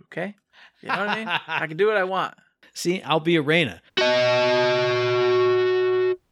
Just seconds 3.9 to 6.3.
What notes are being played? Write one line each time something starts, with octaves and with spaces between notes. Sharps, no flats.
F#4 D#5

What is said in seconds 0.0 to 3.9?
Okay, you know what I mean? I can do what I want. See, I'll be a Reyna.